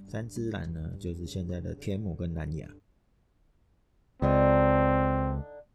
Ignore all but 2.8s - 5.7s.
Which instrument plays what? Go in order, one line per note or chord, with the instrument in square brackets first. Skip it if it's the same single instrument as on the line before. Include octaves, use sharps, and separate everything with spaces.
[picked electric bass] C#2 [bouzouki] D3 D4 D#4 [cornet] C4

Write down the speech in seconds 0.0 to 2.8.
三芝兰呢，就是现在的天母跟南雅。